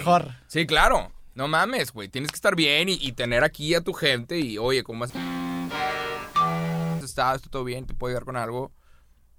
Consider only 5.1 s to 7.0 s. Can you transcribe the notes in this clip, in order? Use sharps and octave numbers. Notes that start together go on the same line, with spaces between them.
F3 C4
B2 D3 G3 A#4 A#5
E2 E3 D6